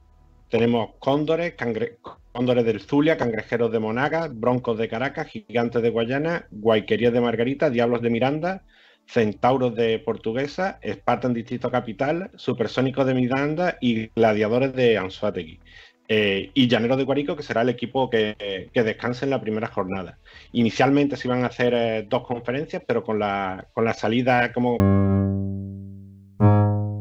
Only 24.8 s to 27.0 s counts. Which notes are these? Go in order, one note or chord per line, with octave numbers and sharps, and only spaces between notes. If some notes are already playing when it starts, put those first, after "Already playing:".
Already playing: G2
G#2